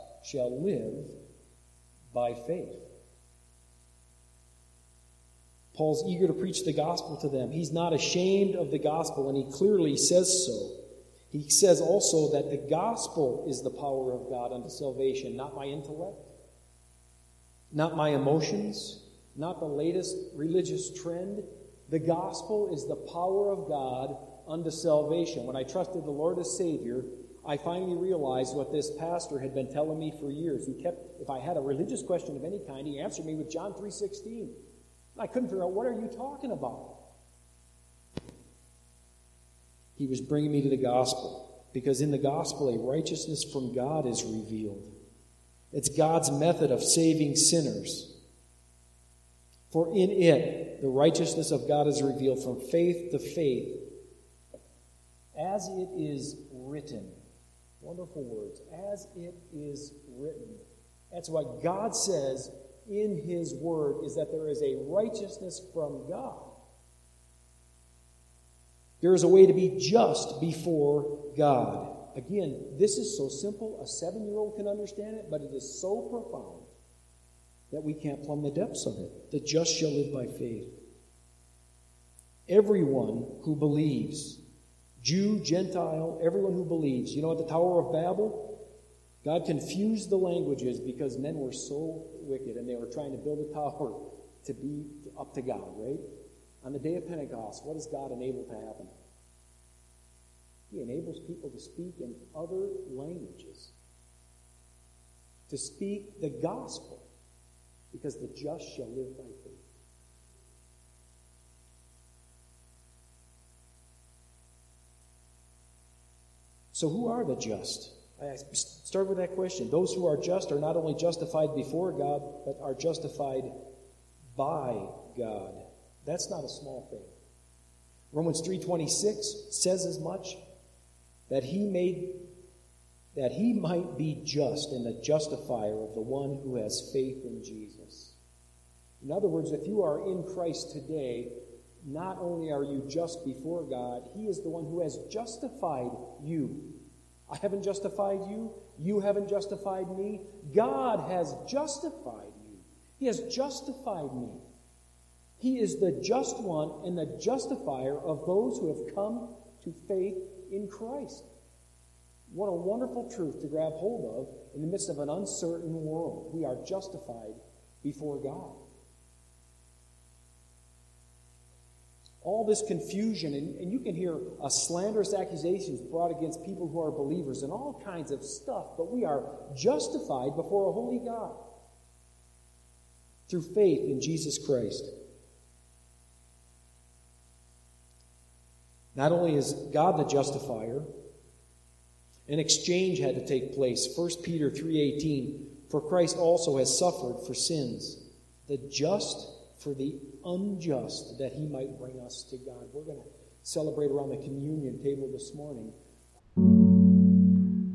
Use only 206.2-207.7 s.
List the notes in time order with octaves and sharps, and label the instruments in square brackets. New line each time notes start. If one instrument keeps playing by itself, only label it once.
[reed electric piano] G2 F#3 A3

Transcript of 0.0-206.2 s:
shall live by faith. Paul's eager to preach the gospel to them. He's not ashamed of the gospel, and he clearly says so. He says also that the gospel is the power of God unto salvation, not my intellect, not my emotions, not the latest religious trend. The gospel is the power of God unto salvation. When I trusted the Lord as Savior, I finally realized what this pastor had been telling me for years. He kept, if I had a religious question of any kind, he answered me with John 3.16. I couldn't figure out, what are you talking about? He was bringing me to the gospel, because in the gospel, a righteousness from God is revealed. It's God's method of saving sinners. For in it, the righteousness of God is revealed from faith to faith, as it is written. Wonderful words. As it is written. That's what God says in His Word, is that there is a righteousness from God. There is a way to be just before God. Again, this is so simple, a seven year old can understand it, but it is so profound that we can't plumb the depths of it. The just shall live by faith. Everyone who believes, Jew, Gentile, everyone who believes. You know, at the Tower of Babel, God confused the languages because men were so wicked and they were trying to build a tower to be up to God, right? On the day of Pentecost, what does God enable to happen? He enables people to speak in other languages, to speak the gospel because the just shall live by faith. So, who are the just? I start with that question. Those who are just are not only justified before God, but are justified by God. That's not a small thing. Romans 3:26 says as much that he made that he might be just and the justifier of the one who has faith in Jesus. In other words, if you are in Christ today, not only are you just before God, He is the one who has justified you. I haven't justified you. You haven't justified me. God has justified you. He has justified me. He is the just one and the justifier of those who have come to faith in Christ. What a wonderful truth to grab hold of in the midst of an uncertain world. We are justified before God. All this confusion, and, and you can hear uh, slanderous accusations brought against people who are believers and all kinds of stuff, but we are justified before a holy God through faith in Jesus Christ. Not only is God the justifier, An exchange had to take place. 1 Peter 3:18 For Christ also has suffered for sins, the just for the unjust, that he might bring us to God. We're going to celebrate around the communion table this morning.